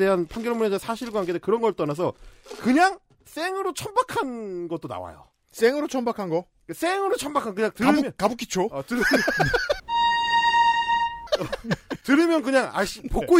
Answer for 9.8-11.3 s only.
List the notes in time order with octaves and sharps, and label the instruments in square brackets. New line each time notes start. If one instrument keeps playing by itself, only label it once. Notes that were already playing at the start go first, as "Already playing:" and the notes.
[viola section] A#5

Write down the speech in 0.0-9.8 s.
대한 판결문에 대한 사실관계든 그런 걸 떠나서 그냥 생으로 천박한 것도 나와요. 생으로 천박한 거. 생으로 천박한 그냥 들으면 가부, 가부키초. 어, 들으면